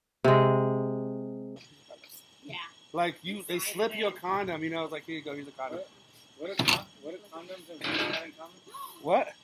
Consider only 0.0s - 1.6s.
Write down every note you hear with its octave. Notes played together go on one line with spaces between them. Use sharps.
C3 G#3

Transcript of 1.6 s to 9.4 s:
here's a condom." Yeah. Like you, they Slide slip it you a condom. You know, it's like here you go, here's a condom. What, what, do con- what do condoms and women have in common? What?